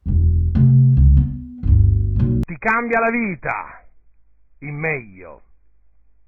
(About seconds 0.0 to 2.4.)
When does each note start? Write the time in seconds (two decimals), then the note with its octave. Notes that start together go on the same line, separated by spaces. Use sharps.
0.06 E1 D2
0.55 C3 A3
0.97 C#2
1.17 B3
1.63 G1 D2
2.16 B1 A#2